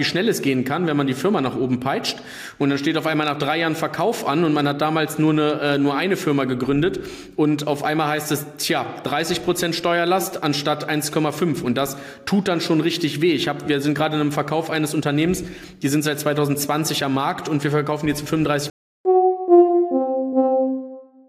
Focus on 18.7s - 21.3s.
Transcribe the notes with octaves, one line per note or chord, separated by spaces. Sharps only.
F#4
F4
C4
C4